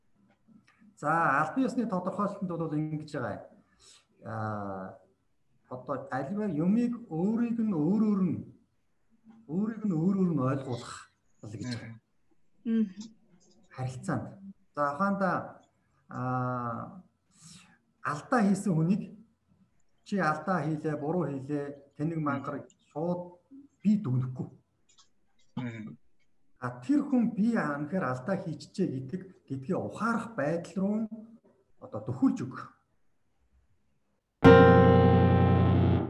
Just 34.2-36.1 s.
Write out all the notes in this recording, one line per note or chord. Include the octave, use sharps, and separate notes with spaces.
F#2 B2 F3 C4 A#4